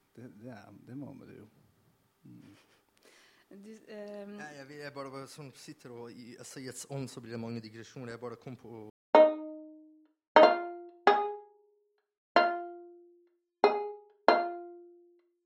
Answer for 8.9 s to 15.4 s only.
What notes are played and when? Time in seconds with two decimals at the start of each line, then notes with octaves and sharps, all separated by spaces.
9.15 D#4
10.36 D#4
10.43 F4
11.07 G#4
12.36 F4
13.64 G#4
14.28 F4